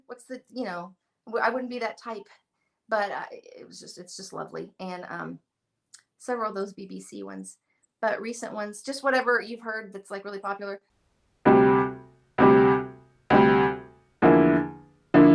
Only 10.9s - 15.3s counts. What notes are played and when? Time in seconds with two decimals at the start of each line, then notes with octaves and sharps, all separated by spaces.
11.45 D2 C3 G3
12.38 D2 C3 G3
13.30 D2 C3 G3
14.22 E2 D3 F3 A#3 E4
15.14 D3 F3 A#3 E4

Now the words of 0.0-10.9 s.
What's the you know? I wouldn't be that type, but I, it was just it's just lovely. And um, several of those BBC ones but recent ones, just whatever you've heard that's like really popular.